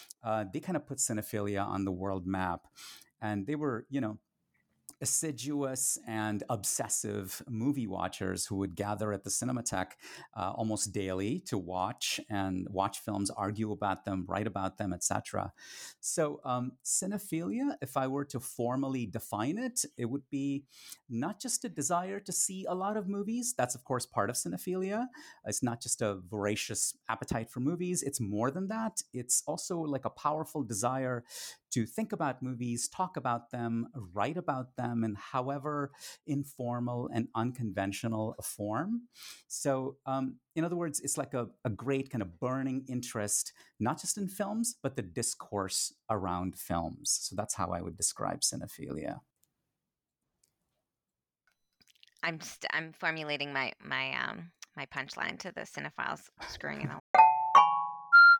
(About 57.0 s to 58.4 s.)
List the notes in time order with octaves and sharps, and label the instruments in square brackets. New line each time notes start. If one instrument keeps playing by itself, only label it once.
[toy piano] F#5 A5
G#5 B5 C#6
[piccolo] F6